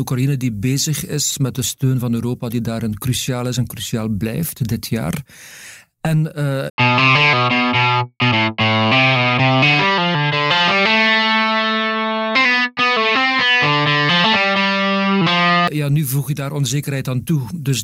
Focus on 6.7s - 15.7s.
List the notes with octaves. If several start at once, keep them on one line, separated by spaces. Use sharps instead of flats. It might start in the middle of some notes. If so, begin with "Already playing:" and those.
B2
C3
D3
B2
B2
B2
B2
A2
A2
C3
B2
C3
D3
G3
F3
D3
D3
F3
G3
A3
C4
B3
B3
A3
C4
B3
D3
D3
F3
A3
G3
G3
E3
F3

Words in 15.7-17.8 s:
ja, nu voeg je daar onzekerheid aan toe. Dus